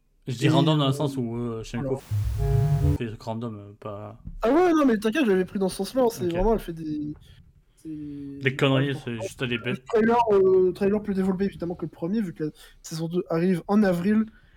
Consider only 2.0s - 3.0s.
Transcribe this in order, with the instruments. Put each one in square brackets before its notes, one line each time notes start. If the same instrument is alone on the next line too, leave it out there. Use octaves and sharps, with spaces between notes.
[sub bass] G#2
B1
[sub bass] A1 [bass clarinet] C#3
[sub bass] A2
D3
[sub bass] E2 [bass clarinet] G2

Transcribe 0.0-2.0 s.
Je dis Et, random dans le sens où euh, alors.